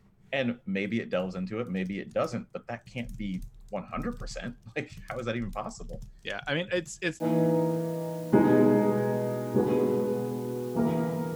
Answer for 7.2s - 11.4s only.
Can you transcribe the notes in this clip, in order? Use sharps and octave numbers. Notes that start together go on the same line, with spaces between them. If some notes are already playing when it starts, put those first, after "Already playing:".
Already playing: E3 A#3 D#4
B2 G#3 D#4
B2 G#3 B3 F#4
E3 A#3 E4 A#4